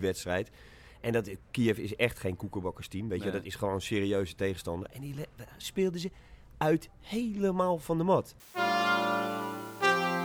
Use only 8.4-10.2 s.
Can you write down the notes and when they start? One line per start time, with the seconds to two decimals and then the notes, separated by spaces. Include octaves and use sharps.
8.57 A2 G3 D4 F4
9.81 F3 C4 G4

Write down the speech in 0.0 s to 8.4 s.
wedstrijd. En dat, Kiev is echt geen koekenbakkersteam, weet je. Nee. Dat is gewoon een serieuze tegenstander. En die speelden ze uit helemaal van de mat.